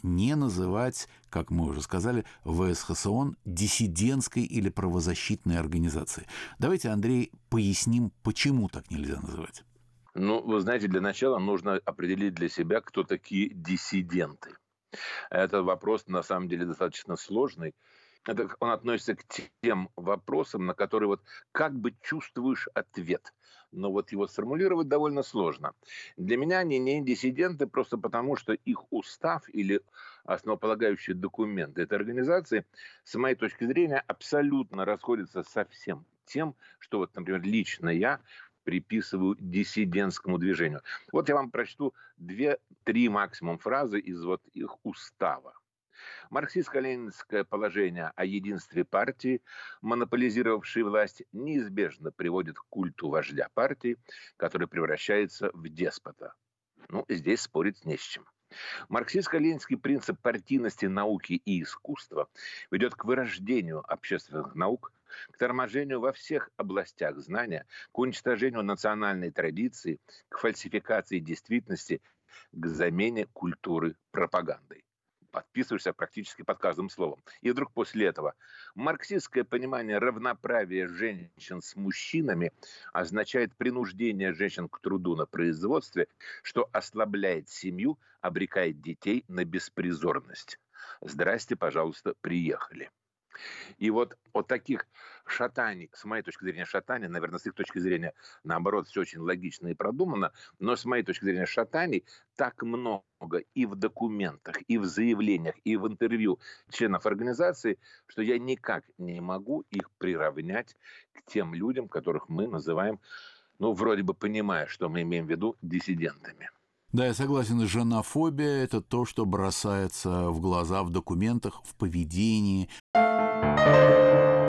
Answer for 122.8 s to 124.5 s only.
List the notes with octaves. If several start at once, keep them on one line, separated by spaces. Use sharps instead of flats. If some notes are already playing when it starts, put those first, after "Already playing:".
A3 F5
A3
D2
D#5
D3 D5
C5
D5
D3
D3